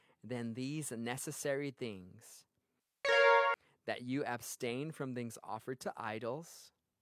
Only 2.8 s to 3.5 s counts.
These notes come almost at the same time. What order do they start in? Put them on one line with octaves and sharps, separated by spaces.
C#5 A#4 F5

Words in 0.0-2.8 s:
than these necessary things